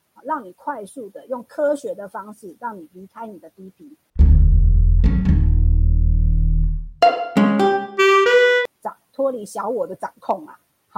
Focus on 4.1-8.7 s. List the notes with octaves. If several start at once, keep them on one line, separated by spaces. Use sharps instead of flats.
E1 D2
F#3 C#4
D#1 D#2
F5
G#3 C#4
G4
G4
B4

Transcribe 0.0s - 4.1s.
让你快速的用科学的方式，让你离开你的低频，